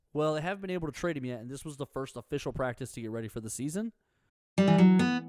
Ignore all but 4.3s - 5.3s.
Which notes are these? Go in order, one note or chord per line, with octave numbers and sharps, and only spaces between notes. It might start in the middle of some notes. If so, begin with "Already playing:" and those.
G3
E3
F#3
B3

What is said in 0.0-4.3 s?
Well, they haven't been able to trade him yet, and this was the first official practice to get ready for the season.